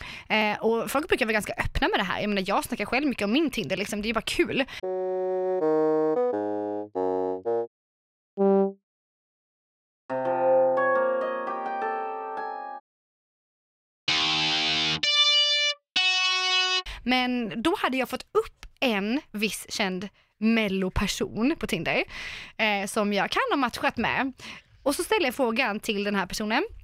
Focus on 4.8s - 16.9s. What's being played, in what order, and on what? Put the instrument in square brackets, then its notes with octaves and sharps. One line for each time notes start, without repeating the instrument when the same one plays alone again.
[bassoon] F#3
D#3
B3
G#2
F#2
A#2
[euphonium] G3
[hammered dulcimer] C3
F3
C#5
A#3
D#5
G4
G5
A4
G#5
[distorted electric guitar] D#2
D5
F#4